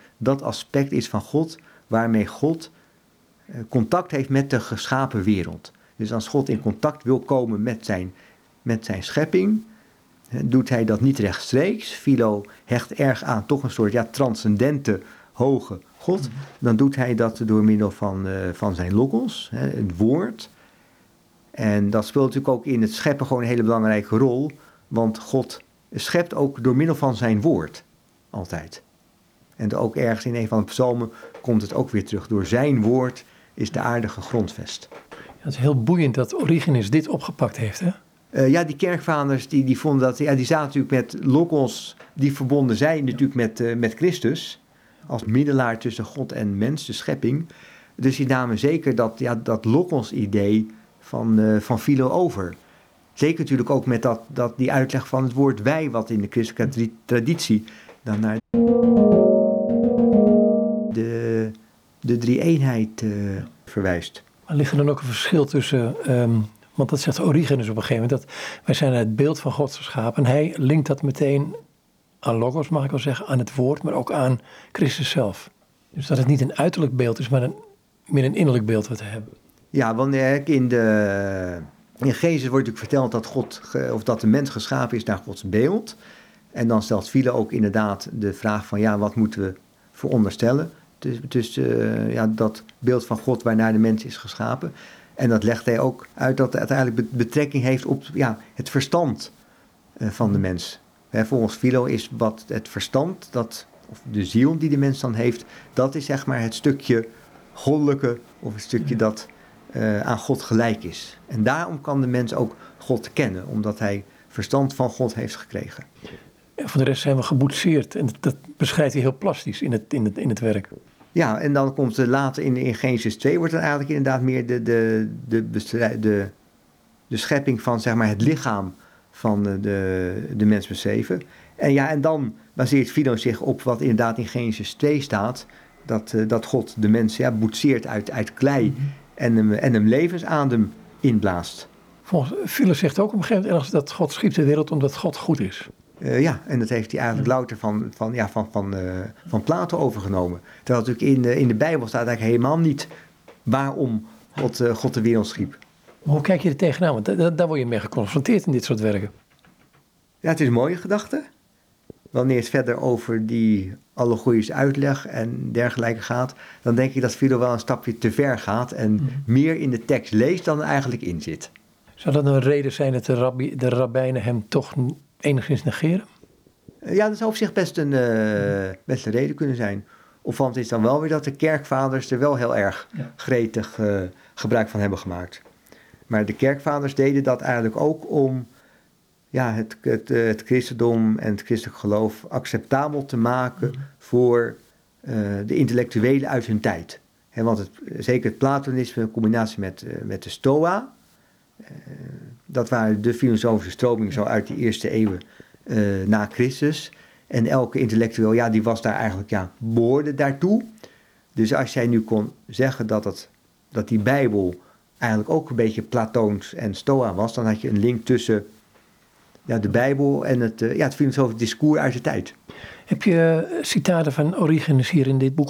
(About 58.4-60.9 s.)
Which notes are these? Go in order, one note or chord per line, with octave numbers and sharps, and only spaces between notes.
A#3
B3
A#3
G#3
F#3
A#3
B3
A#3
G#3
A#3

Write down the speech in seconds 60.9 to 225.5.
de, de drie-eenheid verwijst. Maar ligt er dan ook een verschil tussen um, want dat zegt Origenes op een gegeven moment. Dat wij zijn het beeld van God geschapen. En hij linkt dat meteen aan logos, mag ik wel zeggen. Aan het woord, maar ook aan Christus zelf. Dus dat het niet een uiterlijk beeld is, maar een, meer een innerlijk beeld wat we hebben. Ja, wanneer in de... In Genesis wordt natuurlijk verteld dat, God, of dat de mens geschapen is naar Gods beeld. En dan stelt Philo ook inderdaad de vraag van ja, wat moeten we veronderstellen? Dus, dus uh, ja, dat beeld van God waarnaar de mens is geschapen. En dat legt hij ook uit dat het uiteindelijk betrekking heeft op ja, het verstand uh, van de mens. Hè, volgens Philo is wat het verstand, dat, of de ziel die de mens dan heeft, dat is zeg maar het stukje goddelijke of het stukje dat uh, aan God gelijk is. En daarom kan de mens ook God kennen, omdat hij verstand van God heeft gekregen. En voor de rest zijn we geboetseerd en dat beschrijft hij heel plastisch in het, in het, in het werk. Ja, en dan komt er later in, in Genesis 2 wordt het eigenlijk inderdaad meer de, de, de, de, de schepping van zeg maar, het lichaam van de, de, mens beschreven. En ja, en dan baseert Philo zich op wat inderdaad in Genesis 2 staat. Dat, uh, dat God de mens ja, boetseert uit, uit klei mm -hmm. en, hem, en hem levensadem inblaast. Volgens Philo zegt ook op een gegeven moment dat God schiep de wereld omdat God goed is. Uh, ja, en dat heeft hij eigenlijk louter van, van, ja, van, van, uh, van Plato overgenomen. Terwijl natuurlijk in de, in de Bijbel staat eigenlijk helemaal niet waarom God, uh, God de wereld schiep. Maar hoe kijk je er tegenaan? Want daar, daar word je mee geconfronteerd in dit soort werken. Ja, het is een mooie gedachte. Wanneer het verder over die allegorische uitleg en dergelijke gaat, dan denk ik dat Philo wel een stapje te ver gaat en mm. meer in de tekst leest dan er eigenlijk in zit. Zou dat een reden zijn dat de, rabbi, de rabbijnen hem toch enigszins negeren? Ja, dat zou op zich best een, uh, best een reden kunnen zijn. Opvallend is dan wel weer dat de kerkvaders er wel heel erg gretig uh, gebruik van hebben gemaakt. Maar de kerkvaders deden dat eigenlijk ook om ja, het, het, het christendom en het christelijk geloof acceptabel te maken mm. voor uh, de intellectuelen uit hun tijd. He, want het, zeker het Platonisme in combinatie met, met de Stoa, dat waren de filosofische stromingen zo uit de eerste eeuwen na Christus. En elke intellectueel, ja, die was daar eigenlijk, ja, behoorde daartoe. Dus als jij nu kon zeggen dat, het, dat die Bijbel eigenlijk ook een beetje Platoons en Stoa was, dan had je een link tussen ja, de Bijbel en het, uh, ja, het filosofisch discours uit de tijd. Heb je eh, citaten van Origenes hier in dit boek